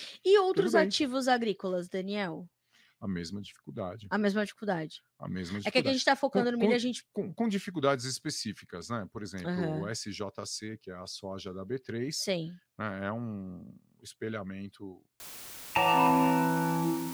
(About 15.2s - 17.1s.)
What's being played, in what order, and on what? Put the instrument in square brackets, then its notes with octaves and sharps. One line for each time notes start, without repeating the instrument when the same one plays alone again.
[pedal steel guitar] E3 A5 A#5 [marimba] C#5 F#5 D6
[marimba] C4 B5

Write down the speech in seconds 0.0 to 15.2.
E outros ativos agrícolas, Daniel? a mesma dificuldade. A mesma dificuldade. A mesma É que a dificuldade. gente está focando Com- no milho, a gente. com, com dificuldades específicas, né? Por exemplo, Aham. o SJC, que é a soja da B3, Sim, né, é um espelhamento